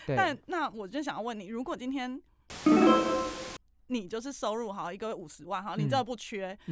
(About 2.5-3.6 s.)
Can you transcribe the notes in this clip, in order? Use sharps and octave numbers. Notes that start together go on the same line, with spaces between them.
D#4
A3
F#4
E4
C5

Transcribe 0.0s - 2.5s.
但那我就想要问你，如果今天